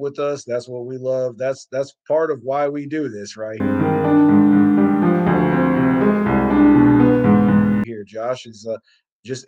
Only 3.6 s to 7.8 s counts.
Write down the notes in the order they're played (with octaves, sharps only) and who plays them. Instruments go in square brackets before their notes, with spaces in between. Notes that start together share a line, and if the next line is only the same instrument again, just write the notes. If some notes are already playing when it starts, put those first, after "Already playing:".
Already playing: [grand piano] G2 G#3 C4
D#3
D4
G#2
G#2
G3
F3
D2
C4
C3
G#3
C2
D4
B2
B3
G#2
G#2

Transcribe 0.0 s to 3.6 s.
with us. That's what we love. That's that's part of why we do this right